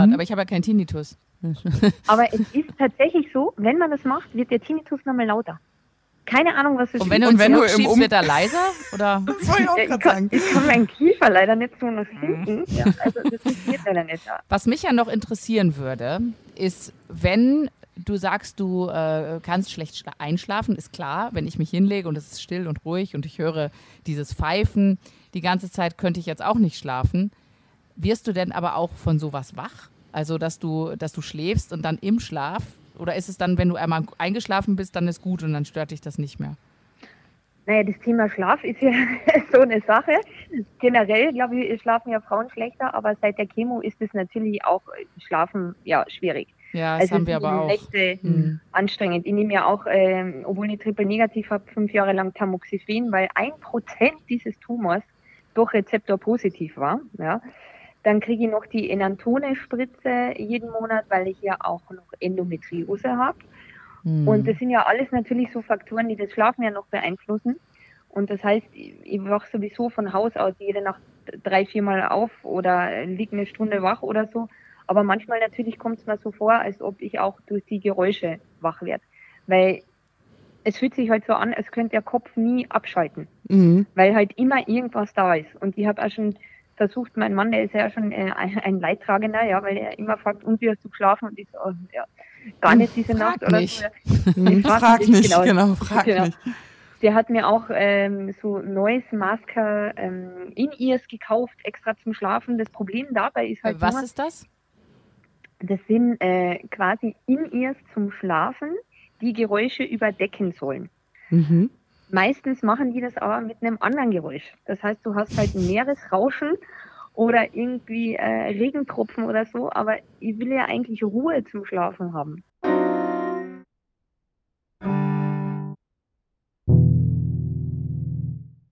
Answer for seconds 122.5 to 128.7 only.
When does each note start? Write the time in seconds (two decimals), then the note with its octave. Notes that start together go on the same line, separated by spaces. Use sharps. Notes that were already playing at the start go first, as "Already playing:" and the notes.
122.64 F#3 C4 D4 D#4 F4 F#4 A#6
124.82 D3 G3
126.68 F2 B2 D3 E3